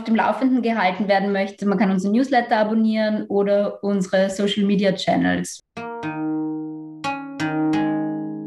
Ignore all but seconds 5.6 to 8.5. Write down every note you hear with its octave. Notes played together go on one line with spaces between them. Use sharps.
A#3
D#3
C#4
D#3
G#3